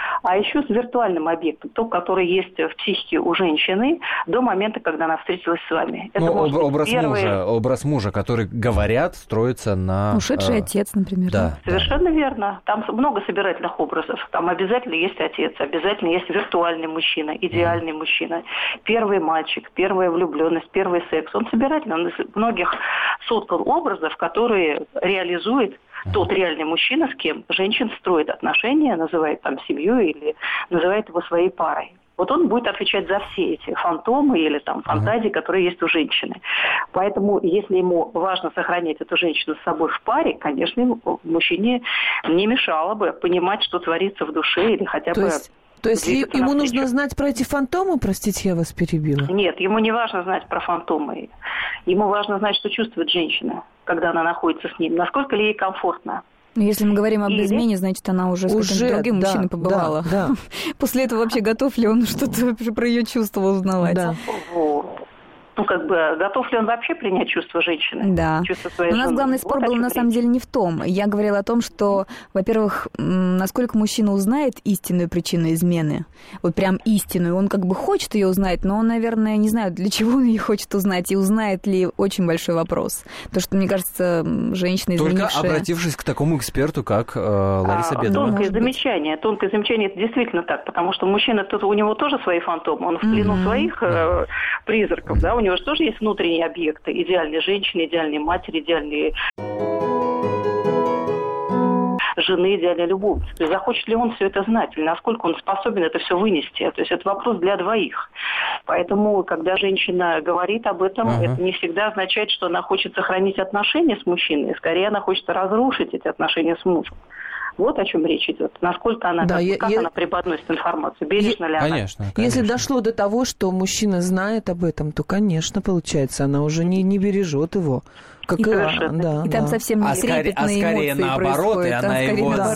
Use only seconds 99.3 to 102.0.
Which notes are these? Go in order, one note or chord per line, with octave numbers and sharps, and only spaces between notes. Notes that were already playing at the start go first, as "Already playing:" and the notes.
G#2 F#4 A#4
E4 G#4
E3 B3 G#4 B4
A#4 C#5
G#2 G#4 B4
G#4 B4
E3 B3 G#4 B4
A#4 C#5
C#3 G#4 B4
F#3 B3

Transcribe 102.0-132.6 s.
жены, идеальные любовницы. То есть захочет ли он все это знать, или насколько он способен это все вынести. То есть это вопрос для двоих. Поэтому, когда женщина говорит об этом, Ага. это не всегда означает, что она хочет сохранить отношения с мужчиной, скорее она хочет разрушить эти отношения с мужем. Вот о чем речь идет. Насколько она, Да, как, я- как я- она преподносит информацию, бережно ли она. Если дошло до того, что мужчина знает об этом, то, конечно, получается, она уже не, не бережет его. Как и, Совершенно. да, И там да. совсем не а скорее, а скорее наоборот, и там она скорее его наоборот.